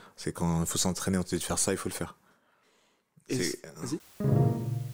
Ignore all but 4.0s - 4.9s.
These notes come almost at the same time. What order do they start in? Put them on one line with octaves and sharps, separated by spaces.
G#3 C#3 E3 A#2 A#3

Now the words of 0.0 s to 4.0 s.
C'est quand il faut s'entraîner, on te dit de faire ça, il faut le faire. Et.